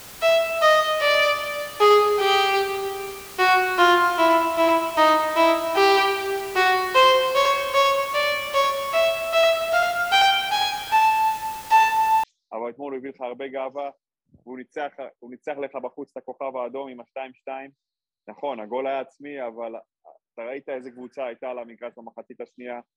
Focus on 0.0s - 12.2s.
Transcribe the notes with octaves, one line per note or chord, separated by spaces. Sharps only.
E5
D#5
D5
G#4
G4
F#4
F4
E4
E4
D#4
E4
G4
F#4
C5
C#5
C#5
D5
C#5
E5
E5
F5
G5
G#5
A5
A5